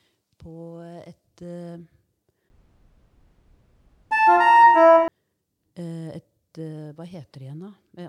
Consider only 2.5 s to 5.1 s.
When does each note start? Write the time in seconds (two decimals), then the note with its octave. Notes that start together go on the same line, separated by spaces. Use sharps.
4.12 A5
4.28 F4
4.40 A#5
4.75 E4